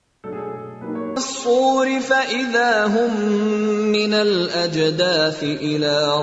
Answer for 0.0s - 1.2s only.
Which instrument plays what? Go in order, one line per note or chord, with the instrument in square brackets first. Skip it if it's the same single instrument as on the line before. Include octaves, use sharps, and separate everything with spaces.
[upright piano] B2 F#3 A3 D4 [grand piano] A4
[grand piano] G#4
A4
[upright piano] F#3 A#3 D#4 G4 A#4 [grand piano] B4
[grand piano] C#5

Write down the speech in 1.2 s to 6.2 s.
الصور فاذا هم من الاجداث الى